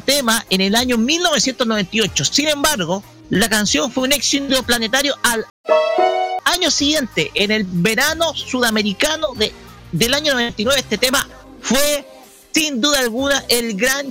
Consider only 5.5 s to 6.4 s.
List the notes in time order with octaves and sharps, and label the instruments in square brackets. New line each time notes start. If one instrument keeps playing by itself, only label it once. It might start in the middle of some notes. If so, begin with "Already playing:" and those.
[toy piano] A#4 D#5 A#5 C#6 [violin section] E5
[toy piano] F#4 A#4 E5 [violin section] F#5